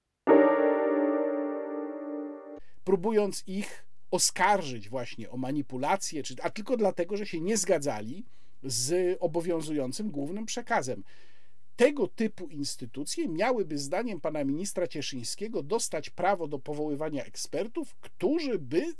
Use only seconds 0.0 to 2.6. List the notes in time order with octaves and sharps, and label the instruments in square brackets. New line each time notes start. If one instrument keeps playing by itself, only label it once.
[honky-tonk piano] D4 D#4 G4 A4 A#4 C#5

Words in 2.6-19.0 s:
próbując ich oskarżyć właśnie o manipulację, a tylko dlatego, że się nie zgadzali z obowiązującym głównym przekazem tego typu instytucje miałyby, zdaniem pana ministra Cieszyńskiego, dostać prawo do powoływania ekspertów, którzy by